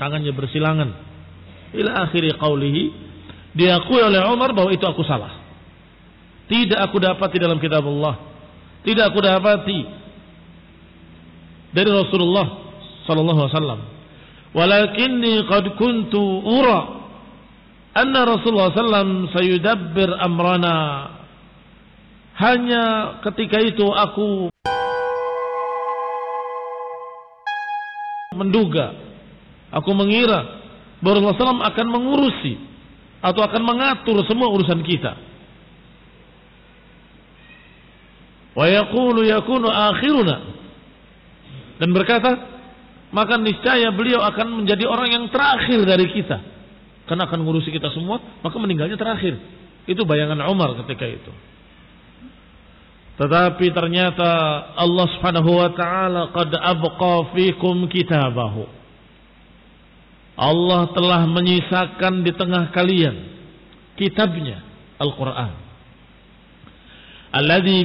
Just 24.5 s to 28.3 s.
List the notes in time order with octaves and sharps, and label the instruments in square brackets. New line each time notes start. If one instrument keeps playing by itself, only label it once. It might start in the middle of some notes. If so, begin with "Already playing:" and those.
[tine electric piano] B4 [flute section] E5 C6 C#6 [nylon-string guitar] G5 [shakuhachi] G#5
[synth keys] G#5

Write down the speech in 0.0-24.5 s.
tangannya bersilangan. Ila akhiri qawlihi diakui oleh Umar bahwa itu aku salah. Tidak aku dapati dalam kitab Allah. Tidak aku dapati dari Rasulullah sallallahu alaihi wasallam. Walakinni qad kuntu ura anna Rasulullah SAW sayudabbir amrana. Hanya ketika itu aku